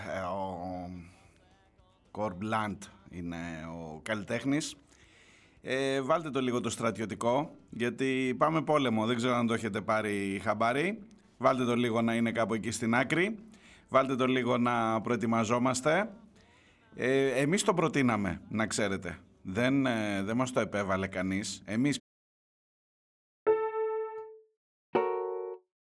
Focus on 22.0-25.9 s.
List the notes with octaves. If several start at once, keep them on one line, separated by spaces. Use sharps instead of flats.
A4
F#4 A4 A#4 C#5